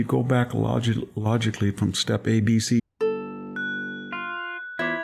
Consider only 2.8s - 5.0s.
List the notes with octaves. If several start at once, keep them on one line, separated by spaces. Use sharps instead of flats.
G1 A4
F#6
F4
E2 E4 F4 C5 E5 D6 G#6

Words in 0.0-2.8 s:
go back logi- logically from step A, B, C,